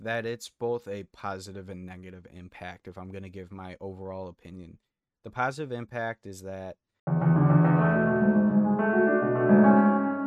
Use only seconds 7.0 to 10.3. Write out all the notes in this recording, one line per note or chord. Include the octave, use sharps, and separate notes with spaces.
E2
E2
D3
E2
E2
A3
B2
A3
G#2
G#2
G#2
G#3
A3
F#4
D4
B2
A3
G#2
C#4
C#4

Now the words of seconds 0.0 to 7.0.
that it's both a positive and negative impact if I'm gonna give my overall opinion. The positive impact is that